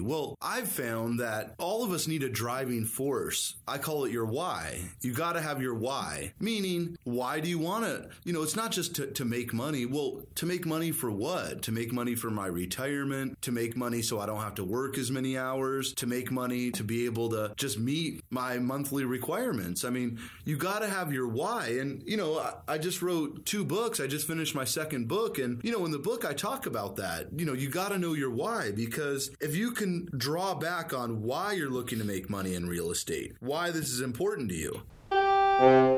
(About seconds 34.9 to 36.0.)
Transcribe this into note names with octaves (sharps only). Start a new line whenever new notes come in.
G4
C3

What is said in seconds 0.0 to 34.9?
Well, I've found that all of us need a driving force. I call it your why. You got to have your why, meaning, why do you want to? You know, it's not just to, to make money. Well, to make money for what? To make money for my retirement, to make money so I don't have to work as many hours, to make money to be able to just meet my monthly requirements. I mean, you got to have your why. And, you know, I, I, just wrote two books. I just finished my second book. And, you know, in the book, I talk about that. You know, you got to know your why because if you can draw back on why you're looking to make money in real estate, why this is important to you,